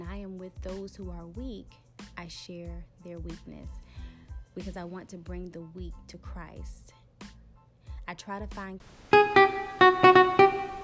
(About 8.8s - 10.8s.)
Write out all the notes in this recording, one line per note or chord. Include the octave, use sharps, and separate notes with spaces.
G#4
G4
F#4
F#4
F#4
G4